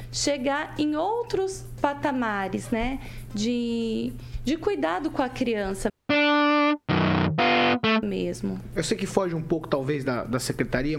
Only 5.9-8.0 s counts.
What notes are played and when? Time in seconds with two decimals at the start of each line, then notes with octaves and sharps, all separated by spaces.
6.10 D4
6.89 F#2 D#3
7.39 B3 F4
7.84 A3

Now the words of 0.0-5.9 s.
chegar em outros patamares, né? De, de cuidado com a criança